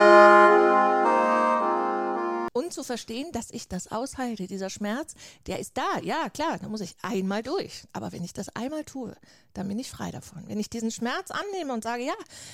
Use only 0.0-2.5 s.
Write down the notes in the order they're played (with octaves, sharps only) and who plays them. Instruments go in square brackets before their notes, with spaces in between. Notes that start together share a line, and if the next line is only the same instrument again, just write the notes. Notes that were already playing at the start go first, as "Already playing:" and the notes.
Already playing: [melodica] G#3 F4 D#5
G#3 C4 F4
A#3 D#4 C5
G#3 C4 F4
A#3 F4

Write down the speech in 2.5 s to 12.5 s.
Und zu verstehen, dass ich das aushalte. Dieser Schmerz, der ist da. Ja, klar, da muss ich einmal durch. Aber wenn ich das einmal tue, dann bin ich frei davon. Wenn ich diesen Schmerz annehme und sage, ja,